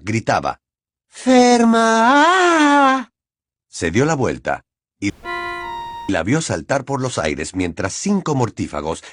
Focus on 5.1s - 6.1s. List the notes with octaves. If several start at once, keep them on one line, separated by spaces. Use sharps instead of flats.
F4 B5
A#5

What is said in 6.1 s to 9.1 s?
la vio saltar por los aires mientras cinco mortífagos